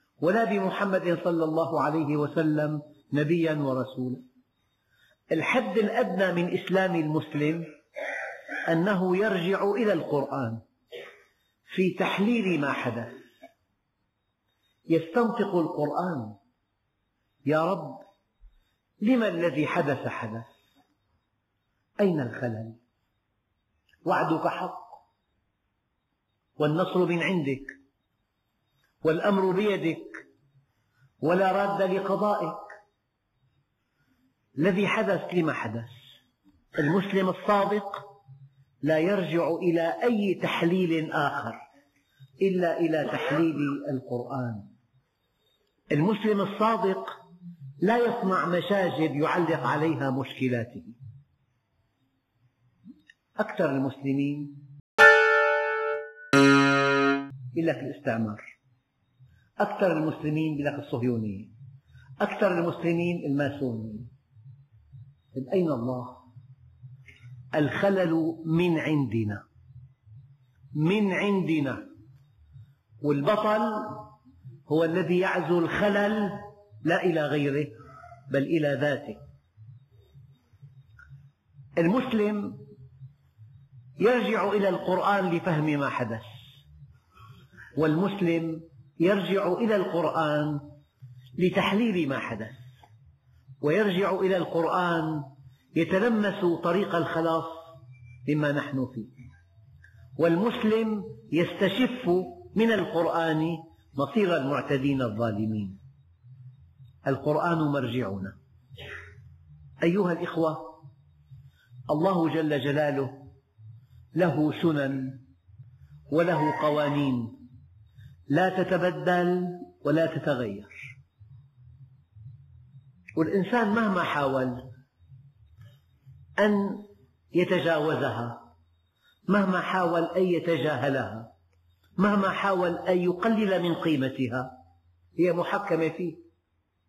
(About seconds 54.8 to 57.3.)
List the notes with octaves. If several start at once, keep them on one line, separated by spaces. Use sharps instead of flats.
A4 D5 G#5 F6 F#6 A6
C#3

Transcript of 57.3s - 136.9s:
يقول لك الاستعمار. أكثر المسلمين يقول لك الصهيونية. أكثر المسلمين الماسونية. طيب أين الله؟ الخلل من عندنا. من عندنا. والبطل هو الذي يعزو الخلل لا إلى غيره. بل إلى ذاته. المسلم يرجع إلى القرآن لفهم ما حدث والمسلم يرجع إلى القرآن لتحليل ما حدث ويرجع إلى القرآن يتلمس طريق الخلاص مما نحن فيه. والمسلم يستشف من القرآن مصير المعتدين الظالمين. القرآن مرجعنا. أيها الإخوة الله جل جلاله له سنن وله قوانين لا تتبدل ولا تتغير. والإنسان مهما حاول أن يتجاوزها مهما حاول أن يتجاهلها مهما حاول أن يقلل من قيمتها هي محكمة فيه.